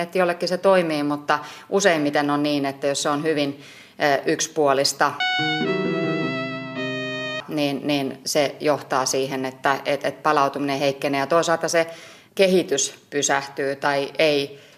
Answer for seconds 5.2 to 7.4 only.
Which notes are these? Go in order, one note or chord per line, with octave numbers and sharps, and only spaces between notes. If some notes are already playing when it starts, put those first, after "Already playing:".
Already playing: F#5
D#3
G3
F#3 E5
E3
D#3
C3
C3 D#5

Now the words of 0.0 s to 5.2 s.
että jollekin se toimii, mutta useimmiten on niin, että jos se on hyvin yksipuolista,